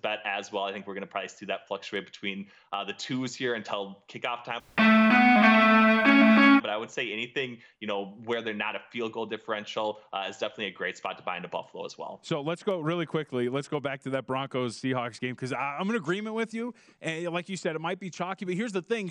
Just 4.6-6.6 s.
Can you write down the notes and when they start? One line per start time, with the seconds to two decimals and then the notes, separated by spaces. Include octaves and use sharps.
4.79 A3
5.11 B3
5.36 G#3
5.42 A3
6.06 C#4
6.21 A3
6.37 C#4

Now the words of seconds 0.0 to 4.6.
bet as well. I think we're going to probably see that fluctuate between uh, the twos here until kickoff time.